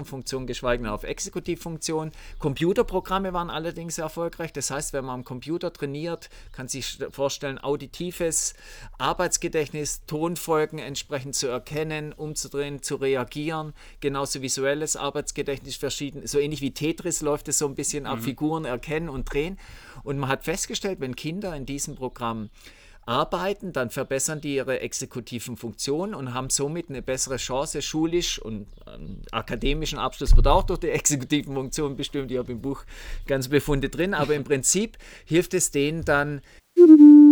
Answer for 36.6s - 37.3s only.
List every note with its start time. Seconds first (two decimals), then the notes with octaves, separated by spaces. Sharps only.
36.77 F4
36.87 D#4
36.98 D4